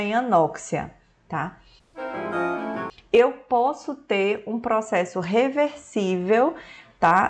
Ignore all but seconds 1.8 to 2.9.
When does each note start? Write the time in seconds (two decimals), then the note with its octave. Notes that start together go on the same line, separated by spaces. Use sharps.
1.96 C4 D#4 E4 A#4 C5
2.13 G#2 F3 G3 G#3 C4 E4
2.31 F3 C#4 E4 D#5
2.55 A3 C#4 D4 E4
2.74 A2 C3 E3 F#3